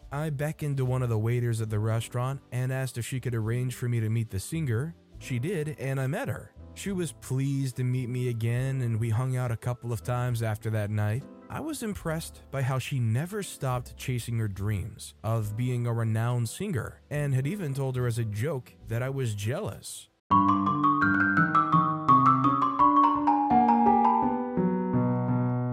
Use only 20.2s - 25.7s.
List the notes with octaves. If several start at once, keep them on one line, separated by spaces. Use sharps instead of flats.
G2 B5 C#6
C6 D6
D3 C6 D6
C#6 D#6
G2 F6 G6
F#6
F6 G6
D#3 E6 F#6
D6 E6
D#3 C#6 D#6
C3 C#6 D#6
D6 E6
C#4 C#6 D#6
C6 D6
D4 B5 C#6
C#6
A#5 C6
D4
G#5 A#5
A#3 F#5 G#5
G#5 A#5
G4 G#5 A#5
A5 B5
B3
F#3
B2
B2